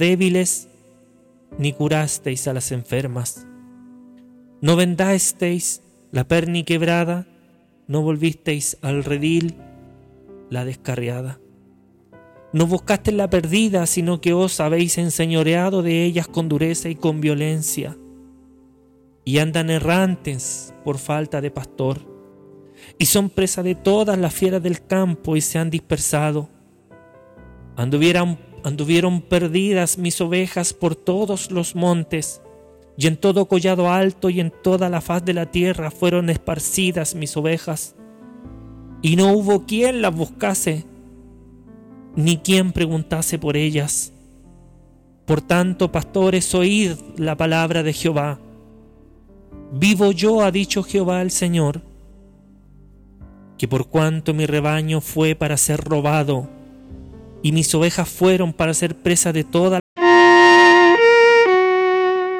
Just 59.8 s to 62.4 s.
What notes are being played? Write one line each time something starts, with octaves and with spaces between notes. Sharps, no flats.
F4 A#5
A#4
F#4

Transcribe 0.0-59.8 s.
débiles, ni curasteis a las enfermas. No vendasteis la perni quebrada, no volvisteis al redil la descarriada. No buscasteis la perdida, sino que os habéis enseñoreado de ellas con dureza y con violencia, y andan errantes por falta de pastor y son presa de todas las fieras del campo y se han dispersado. Anduvieron, anduvieron perdidas mis ovejas por todos los montes, y en todo collado alto y en toda la faz de la tierra fueron esparcidas mis ovejas, y no hubo quien las buscase, ni quien preguntase por ellas. Por tanto, pastores, oíd la palabra de Jehová. Vivo yo, ha dicho Jehová el Señor, que por cuanto mi rebaño fue para ser robado, y mis ovejas fueron para ser presa de todas